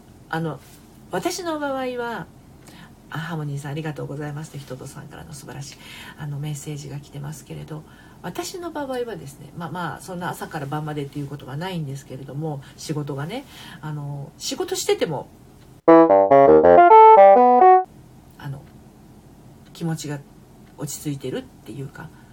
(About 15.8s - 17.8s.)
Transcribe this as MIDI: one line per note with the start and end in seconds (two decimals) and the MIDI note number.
15.88 16.03 52
16.09 16.23 43
16.31 16.44 49
16.48 16.58 39
16.63 16.73 41
16.77 16.89 65
16.90 17.14 69
17.17 17.31 55
17.36 17.61 59
17.61 17.75 66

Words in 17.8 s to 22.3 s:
あの気持ちが落ち着いてるっていうか